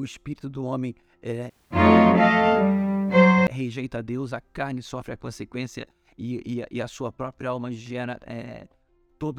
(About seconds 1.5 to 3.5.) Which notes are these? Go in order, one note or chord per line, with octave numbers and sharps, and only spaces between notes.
F2 F#3 A3 D#4 F4 C#5
A3 A4 D#5 F5
G3
F#3 C5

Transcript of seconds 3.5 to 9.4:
rejeita a Deus, a carne sofre a consequência e, e, e a sua própria alma gera é, todo